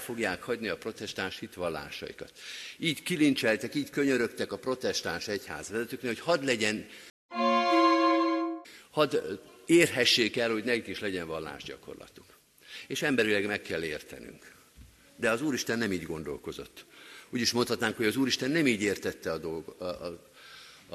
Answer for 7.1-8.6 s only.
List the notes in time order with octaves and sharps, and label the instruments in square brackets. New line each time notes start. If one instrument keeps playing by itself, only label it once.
[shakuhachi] A#3 [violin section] F4 C#5 C6
[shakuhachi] E4